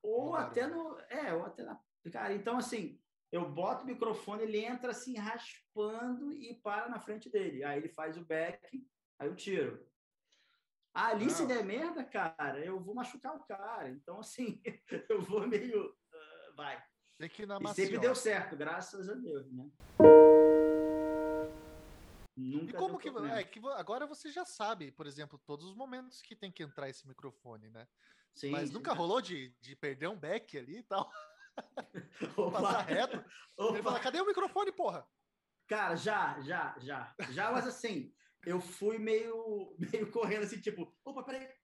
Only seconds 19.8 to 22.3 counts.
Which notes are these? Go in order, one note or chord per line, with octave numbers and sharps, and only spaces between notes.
D#4 A#4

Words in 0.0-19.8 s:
Ou no até no. É, ou até na. Cara, então assim, eu boto o microfone, ele entra assim, raspando e para na frente dele. Aí ele faz o back, aí eu tiro. Ali, se Não. der merda, cara, eu vou machucar o cara. Então, assim, eu vou meio. ah, vai. Tem que ir na E sempre deu certo, graças a Deus, né?